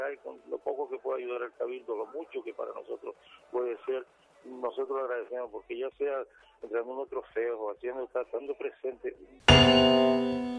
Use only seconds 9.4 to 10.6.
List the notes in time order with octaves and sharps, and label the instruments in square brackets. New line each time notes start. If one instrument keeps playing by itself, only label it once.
[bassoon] C3 [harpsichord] B3 [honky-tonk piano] F7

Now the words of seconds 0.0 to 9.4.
hay, con lo poco que puede ayudar el cabildo, lo mucho que para nosotros puede ser, nosotros agradecemos porque ya sea entregando trofeos haciendo, estando presente.